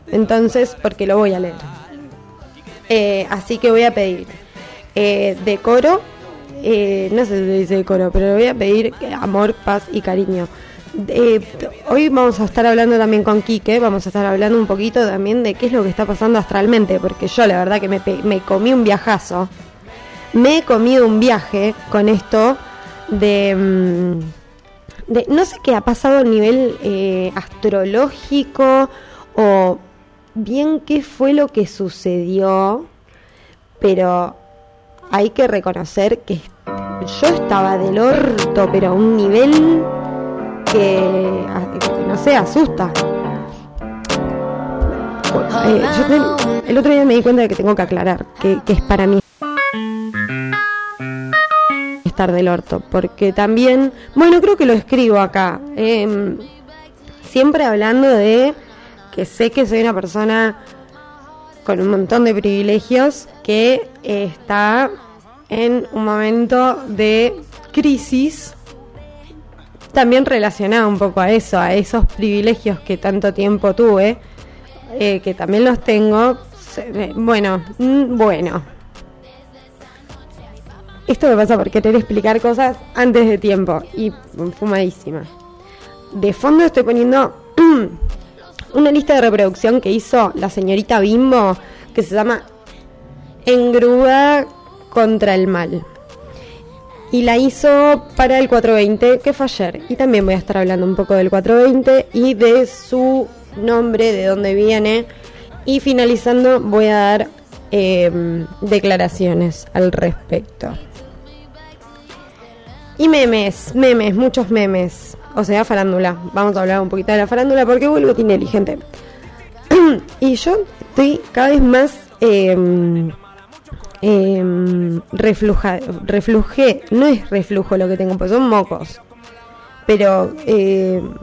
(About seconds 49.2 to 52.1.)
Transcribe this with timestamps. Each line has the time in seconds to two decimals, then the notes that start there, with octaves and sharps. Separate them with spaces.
49.42 D4
49.57 C#5
49.74 A3
50.14 G#2
50.29 C3
50.53 G#4
51.00 C3
51.33 D#5
51.51 D#5
51.70 C#4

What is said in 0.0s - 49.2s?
Entonces, porque lo voy a leer. Eh, así que voy a pedir eh, decoro. Eh, no sé si dice decoro, pero voy a pedir amor, paz y cariño. hoy vamos a estar hablando también con Quique, vamos a estar hablando un poquito también de qué es lo que está pasando astralmente, porque yo la verdad que me, me comí un viajazo, me he comido un viaje con esto de... Mm, no sé qué ha pasado a nivel eh, astrológico o bien qué fue lo que sucedió, pero hay que reconocer que yo estaba del orto, pero a un nivel que, no sé, asusta. Eh, el otro día me di cuenta de que tengo que aclarar que, es para mí